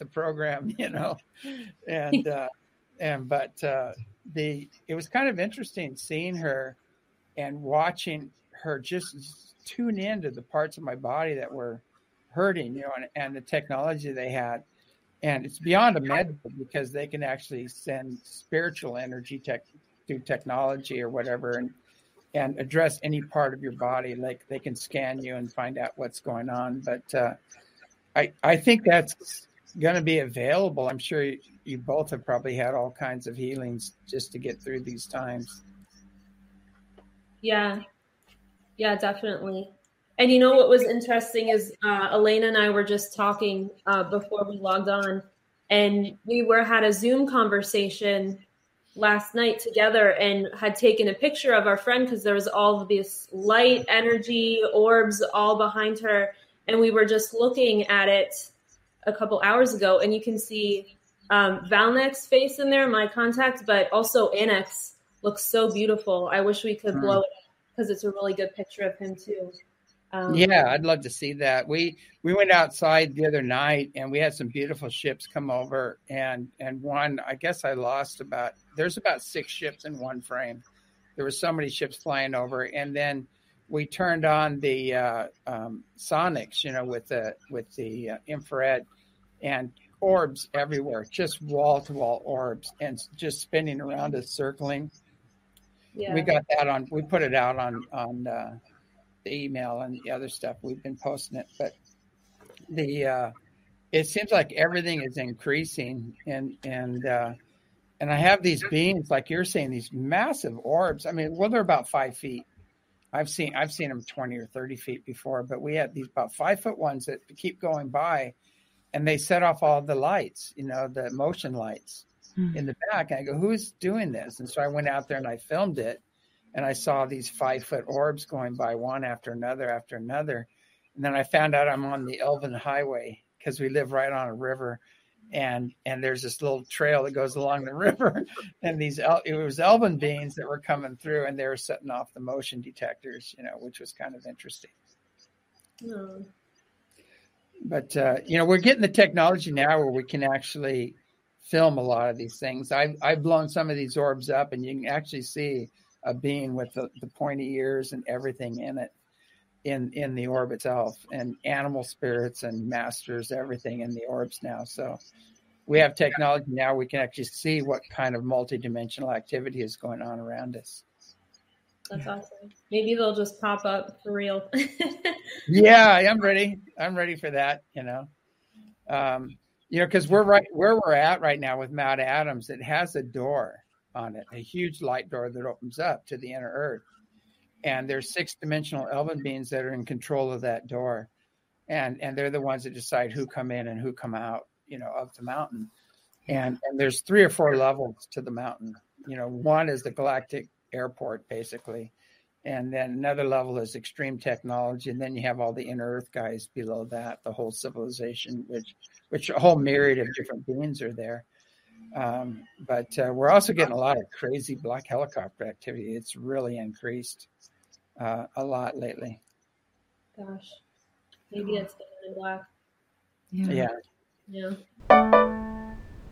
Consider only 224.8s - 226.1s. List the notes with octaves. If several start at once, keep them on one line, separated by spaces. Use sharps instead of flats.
A3 D5 F#5
B4 D5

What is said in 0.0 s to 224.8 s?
the program, you know, and uh, and but uh, the it was kind of interesting seeing her and watching her just tune into the parts of my body that were hurting, you know, and, and the technology they had. And it's beyond a medical because they can actually send spiritual energy tech through technology or whatever and and address any part of your body. Like they can scan you and find out what's going on. But uh, I I think that's going to be available. I'm sure you, you both have probably had all kinds of healings just to get through these times. Yeah, yeah, definitely. And you know what was interesting is uh, Elena and I were just talking uh, before we logged on, and we were had a Zoom conversation last night together, and had taken a picture of our friend because there was all this light, energy, orbs all behind her, and we were just looking at it a couple hours ago, and you can see um, Valdek's face in there, my contact, but also Annex looks so beautiful. I wish we could Hmm. blow it up because it's a really good picture of him too. Um, yeah, I'd love to see that. We we went outside the other night and we had some beautiful ships come over and and one I guess I lost about there's about six ships in one frame. There were so many ships flying over and then we turned on the uh, um, sonics, you know, with the with the uh, infrared and orbs everywhere, just wall to wall orbs and just spinning around us, circling. Yeah. We got that on. We put it out on on uh, the email and the other stuff. We've been posting it, but the uh, it seems like everything is increasing, and and uh, and I have these beams, like you're saying, these massive orbs. I mean, well, they're about five feet. I've seen I've seen them twenty or thirty feet before, but we had these about five foot ones that keep going by, and they set off all the lights, you know, the motion lights mm-hmm. in the back. And I go, who's doing this? And so I went out there and I filmed it and I saw these five foot orbs going by one after another after another. And then I found out I'm on the Elven Highway because we live right on a river. And and there's this little trail that goes along the river, and these it was Elven beings that were coming through, and they were setting off the motion detectors, you know, which was kind of interesting. Oh. But uh, you know, we're getting the technology now where we can actually film a lot of these things. I've I've blown some of these orbs up, and you can actually see a being with the, the pointy ears and everything in it in in the orb itself and animal spirits and masters everything in the orbs now. So we have technology now we can actually see what kind of multidimensional activity is going on around us. That's awesome. Maybe they'll just pop up for real. Yeah i'm ready. I'm ready for that you know. Um you know because we're right where we're at right now with mount adams it has a door on it, a huge light door that opens up to the inner earth. And there's six dimensional elven beings that are in control of that door. And and they're the ones that decide who come in and who come out, you know, of the mountain. And and there's three or four levels to the mountain. You know, one is the galactic airport, basically. And then another level is extreme technology, and then you have all the inner Earth guys below that, the whole civilization, which which a whole myriad of different beings are there. Um, but uh, we're also getting a lot of crazy black helicopter activity. It's really increased uh, a lot lately. Gosh, maybe it's the black. Yeah. Yeah.